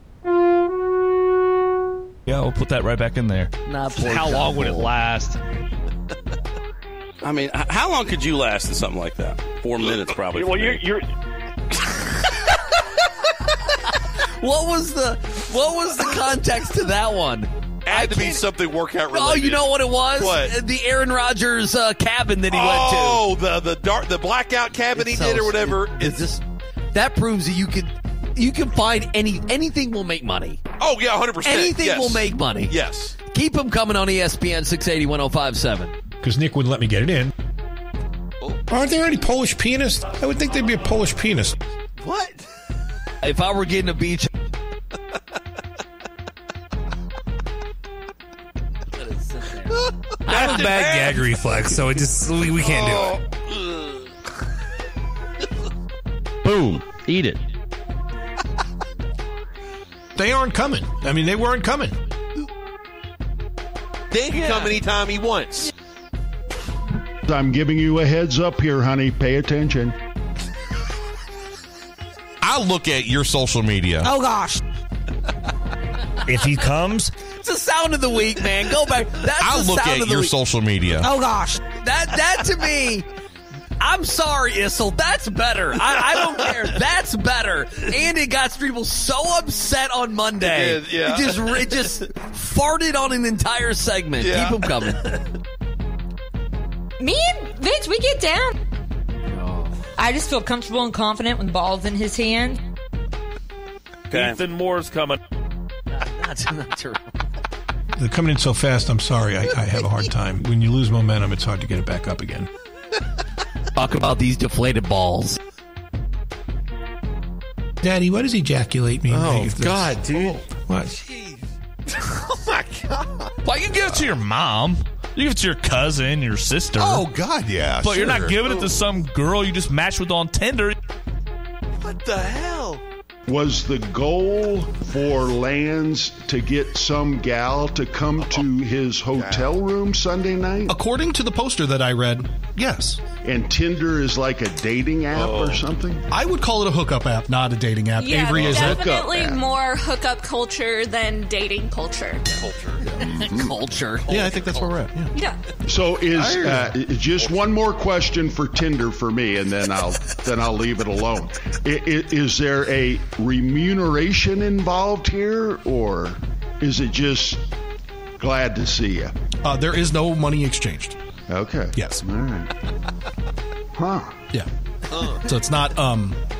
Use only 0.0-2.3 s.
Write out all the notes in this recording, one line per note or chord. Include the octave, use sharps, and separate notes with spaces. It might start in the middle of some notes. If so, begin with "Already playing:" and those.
F4
F#4